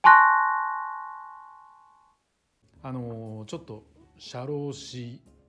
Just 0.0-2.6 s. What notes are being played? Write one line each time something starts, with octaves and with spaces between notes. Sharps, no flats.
G#5 A5 C6 C#6 F#6 A#6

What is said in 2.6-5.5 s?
あのちょっと社労士